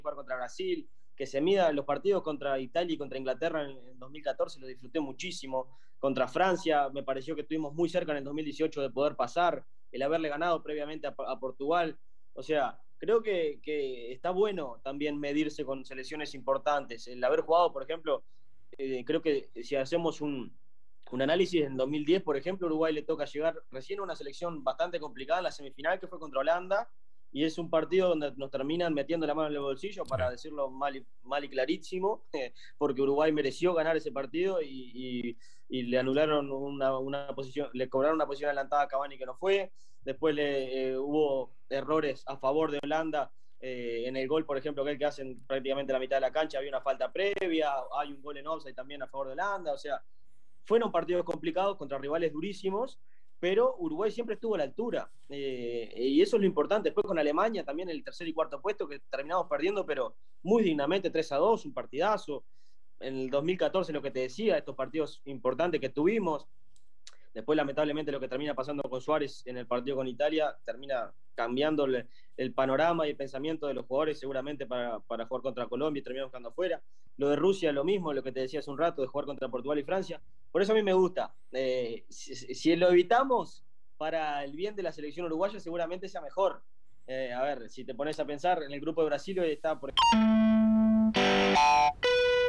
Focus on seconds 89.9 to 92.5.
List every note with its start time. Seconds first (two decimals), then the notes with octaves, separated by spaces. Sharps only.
89.99 A#5 C6
90.12 A3
91.16 G3 B3
91.55 F#5 A5
92.04 B4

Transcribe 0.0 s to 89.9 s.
jugar contra Brasil, que se mida los partidos contra Italia y contra Inglaterra en, 2014, lo disfruté muchísimo. Contra Francia, me pareció que estuvimos muy cerca en el 2018 de poder pasar, el haberle ganado previamente a, Portugal. O sea, creo que, está bueno también medirse con selecciones importantes. El haber jugado, por ejemplo, eh, creo que si hacemos un, un análisis en 2010, por ejemplo, Uruguay le toca llegar recién a una selección bastante complicada en la semifinal que fue contra Holanda y es un partido donde nos terminan metiendo la mano en el bolsillo, para decirlo mal y, mal y clarísimo, porque Uruguay mereció ganar ese partido y, le anularon una, posición, le cobraron una posición adelantada a Cavani que no fue, después le, eh, hubo errores a favor de Holanda. Eh, en el gol, por ejemplo, que el que hacen prácticamente la mitad de la cancha, había una falta previa, hay un gol en offside también a favor de Holanda, o sea, fueron partidos complicados contra rivales durísimos, pero Uruguay siempre estuvo a la altura. Eh, y eso es lo importante. Después con Alemania también el tercer y cuarto puesto, que terminamos perdiendo, pero muy dignamente 3 a 2, un partidazo. En el 2014, lo que te decía, estos partidos importantes que tuvimos. Después, lamentablemente, lo que termina pasando con Suárez en el partido con Italia termina cambiando el, panorama y el pensamiento de los jugadores, seguramente para, para jugar contra Colombia y terminamos quedando afuera. Lo de Rusia, lo mismo, lo que te decía hace un rato, de jugar contra Portugal y Francia. Por eso a mí me gusta. Eh, si, lo evitamos para el bien de la selección uruguaya, seguramente sea mejor. Eh, a ver, si te pones a pensar, en el grupo de Brasil está, por